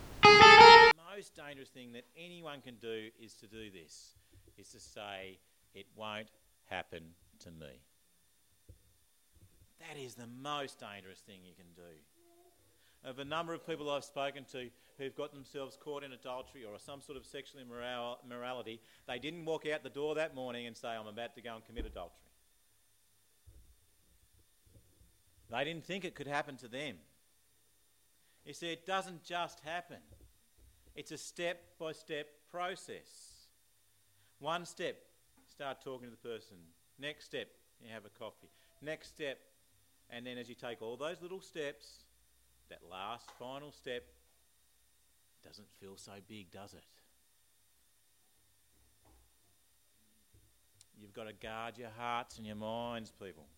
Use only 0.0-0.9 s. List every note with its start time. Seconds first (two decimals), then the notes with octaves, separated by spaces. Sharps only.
0.25 G#4
0.42 A4
0.61 A#4